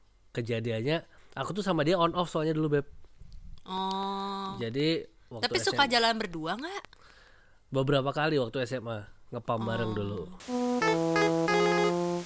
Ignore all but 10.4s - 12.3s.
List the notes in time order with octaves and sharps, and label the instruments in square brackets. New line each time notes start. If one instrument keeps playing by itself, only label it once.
[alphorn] B3
[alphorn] E3 [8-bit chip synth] A4
[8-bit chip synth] G#4
[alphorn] F3 [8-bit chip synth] G#4